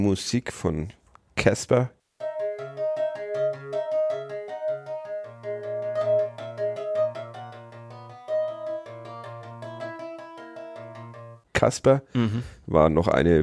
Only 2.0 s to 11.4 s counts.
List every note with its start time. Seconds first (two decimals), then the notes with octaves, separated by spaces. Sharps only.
2.20 D#4 E5
2.39 G#3
2.58 C#3 E5
2.77 D#4
2.96 D#4 E5
3.15 G#3
3.34 C#3 D#5
3.53 C#3
3.73 D#4 E5
3.91 D#4
4.10 C#3 E5
4.29 G#3
4.48 D#4 F#5
4.68 C#3
4.86 D#4
5.05 G#3
5.24 A#2
5.43 G#3
5.63 A#2
5.82 G#3
5.95 D#5
6.01 A#2 E5
6.19 A#2
6.38 A#2 E5
6.58 G#3
6.76 G#3 E5
6.95 A#2 D#5
7.15 A#2 E5
7.34 A#2 F#5
7.52 A#2
7.72 A#2
7.90 B3
8.09 B3
8.28 A#2 D#5
8.48 E4
8.66 E4
8.86 A#2
9.05 A#3
9.24 A#2
9.43 A#2
9.62 E4
9.80 E4 E5
9.99 E4
10.18 E4
10.37 A#3
10.56 E4
10.76 A#2
10.95 A#2
11.14 A#2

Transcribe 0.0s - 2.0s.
Musik von Casper.